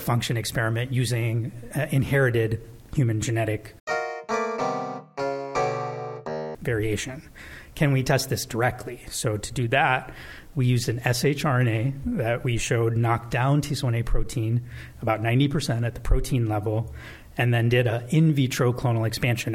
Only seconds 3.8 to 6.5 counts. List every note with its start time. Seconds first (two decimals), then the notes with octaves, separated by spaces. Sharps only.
3.87 F4 F#4 A#4 D#5
4.29 A3 A#3 B4 D5
4.58 C3 D#3 G3 B3
5.18 C#3 F4
5.55 B2 D3 B3 G4 C#5
6.26 D#2